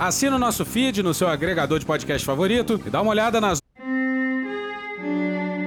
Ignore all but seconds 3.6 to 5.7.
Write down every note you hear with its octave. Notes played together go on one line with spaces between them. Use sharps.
C4
G#4
F#3 D4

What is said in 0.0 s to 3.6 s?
Assina o nosso feed no seu agregador de podcast favorito e dá uma olhada nas